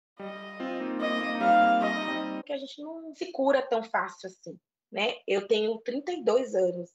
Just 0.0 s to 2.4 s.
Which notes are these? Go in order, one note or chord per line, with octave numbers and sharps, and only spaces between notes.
G3 D#5
C4 F4
A#3 D#4
A#3 D#4 D#5
A#3
D#4
G3 C4 F5
A#3
G3 D#5
D#4
G3 C4